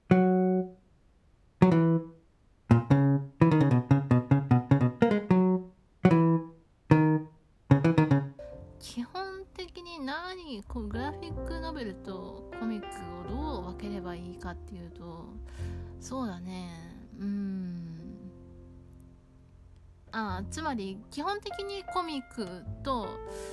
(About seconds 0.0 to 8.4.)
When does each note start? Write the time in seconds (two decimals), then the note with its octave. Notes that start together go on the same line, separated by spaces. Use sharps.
0.11 F#3
1.62 F#3
1.72 E3
2.71 A#2
2.91 C#3
3.42 E3
3.51 D#3
3.61 C#3
3.71 B2
3.91 C#3
4.11 B2
4.31 C#3
4.51 B2
4.71 C#3
4.81 B2
5.02 A#3
5.11 G#3
5.31 F#3
6.05 F#3
6.11 E3
6.91 D#3
7.71 C#3
7.84 E3
7.98 D#3
8.11 C#3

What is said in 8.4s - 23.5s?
基本的に何こうグラフィックノベルとコミックをどう分ければいいかっていうとそうだね。うん。あつまり基本的にコミックと